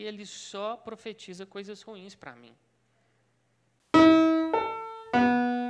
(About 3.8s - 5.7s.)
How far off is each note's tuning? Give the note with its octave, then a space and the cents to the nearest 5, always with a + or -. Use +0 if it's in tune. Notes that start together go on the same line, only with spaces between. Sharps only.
E4 -40
A4 +30
B3 -20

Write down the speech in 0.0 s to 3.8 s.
ele só profetiza coisas ruins para mim.